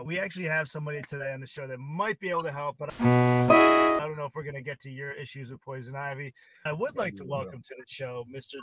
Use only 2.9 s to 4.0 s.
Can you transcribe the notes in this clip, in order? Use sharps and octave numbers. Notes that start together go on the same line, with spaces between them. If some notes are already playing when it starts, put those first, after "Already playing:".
B2
E4 F#4 G#4 D#5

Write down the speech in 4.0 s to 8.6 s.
I don't know if we're going to get to your issues with poison ivy. I would like to welcome to the show Mr.